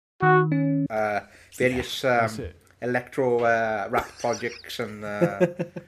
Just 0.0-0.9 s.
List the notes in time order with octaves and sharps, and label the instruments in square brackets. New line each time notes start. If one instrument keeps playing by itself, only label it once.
[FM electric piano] D#3 [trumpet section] F#4
[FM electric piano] C#4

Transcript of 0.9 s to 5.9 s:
Uh, various that's um, it. Electro uh, rap projects and uh,